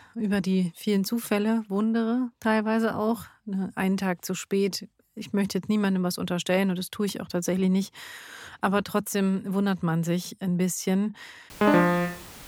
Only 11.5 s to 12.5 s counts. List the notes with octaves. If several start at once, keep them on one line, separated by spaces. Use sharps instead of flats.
G#3
D4
F3